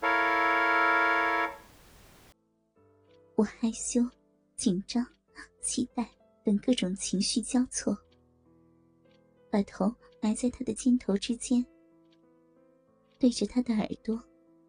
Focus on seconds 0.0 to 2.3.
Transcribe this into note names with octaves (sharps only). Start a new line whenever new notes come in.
E4 A4 A#4 C#5 F5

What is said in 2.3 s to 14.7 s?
我害羞、紧张、期待等各种情绪交错，把头埋在他的肩头之间，对着他的耳朵，